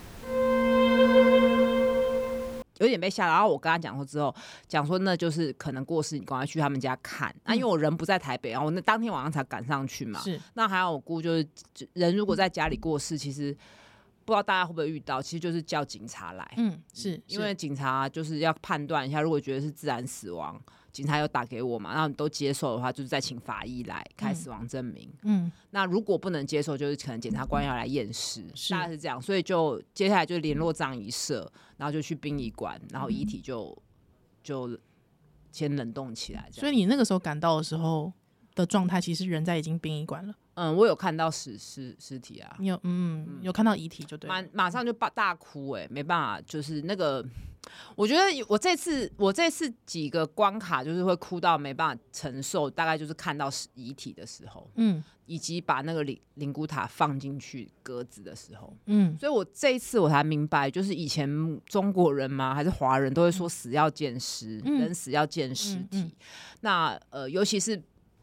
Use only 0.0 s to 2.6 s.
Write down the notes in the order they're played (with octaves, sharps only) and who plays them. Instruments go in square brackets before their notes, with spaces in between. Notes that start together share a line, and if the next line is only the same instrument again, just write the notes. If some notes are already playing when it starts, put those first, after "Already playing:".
[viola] A#3 C5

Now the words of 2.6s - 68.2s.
有一点被吓。然后我跟他讲说之后，讲说那就是可能过世，你赶快去他们家看。那、因为我人不在台北，然后我那当天晚上才赶上去嘛。是。那还有我姑就是人如果在家里过世，其实不知道大家会不会遇到，其实就是叫警察来。嗯，是因为警察就是要判断一下，如果觉得是自然死亡。警察有打给我嘛？然后你都接受的话，就是再请法医来开死亡证明。嗯，那如果不能接受，就是可能检察官要来验尸，大概是这样。所以就接下来就联络葬仪社，然后就去殡仪馆，然后遗体就就先冷冻起来。所以你那个时候赶到的时候的状态，其实人在已经殡仪馆了。嗯，我有看到尸尸尸体啊，你有嗯，嗯有看到遗体就对，马马上就大大哭哎、欸，没办法，就是那个，我觉得我这次我这次几个关卡就是会哭到没办法承受，大概就是看到遗体的时候，嗯，以及把那个灵灵骨塔放进去鸽子的时候，嗯，所以我这一次我才明白，就是以前中国人嘛，还是华人都会说死要见尸、嗯，人死要见尸体，嗯嗯嗯、那呃，尤其是。